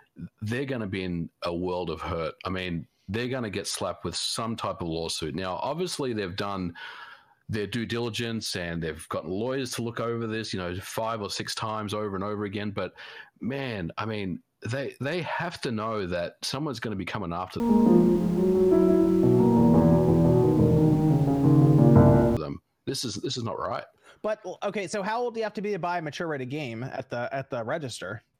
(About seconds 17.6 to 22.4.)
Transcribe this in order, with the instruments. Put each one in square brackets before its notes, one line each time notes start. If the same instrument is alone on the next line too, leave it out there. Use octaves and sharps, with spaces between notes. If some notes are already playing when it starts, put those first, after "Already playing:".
Already playing: [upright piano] A#3
G#3
F3
F3
G#3
F#3
F#3
E4
E4
F#3
B2
A#3
E2
E2
B2
E2
B2
D#2
E1
D#3
D#3
C#3
C#3
D#2
C#3
A#2
C2
A#2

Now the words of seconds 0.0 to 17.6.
they're going to be in a world of hurt i mean they're going to get slapped with some type of lawsuit now obviously they've done their due diligence and they've got lawyers to look over this you know five or six times over and over again but man i mean they they have to know that someone's going to be coming after